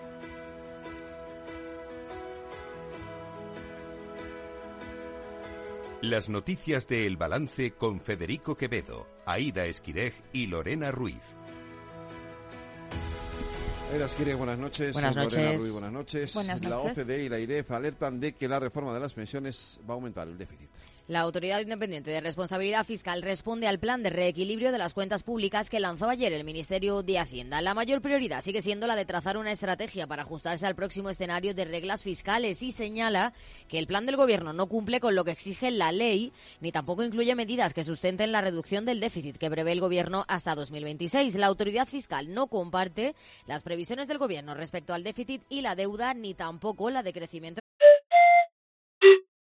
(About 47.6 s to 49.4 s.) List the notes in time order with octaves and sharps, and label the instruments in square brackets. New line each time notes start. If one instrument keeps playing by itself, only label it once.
[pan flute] D5
F5
G4